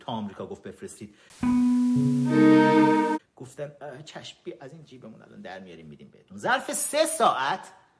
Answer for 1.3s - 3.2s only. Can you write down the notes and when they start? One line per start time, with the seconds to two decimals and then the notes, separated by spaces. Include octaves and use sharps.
1.43 B3
1.96 C#3
2.29 G#3 D#4 A4 A#4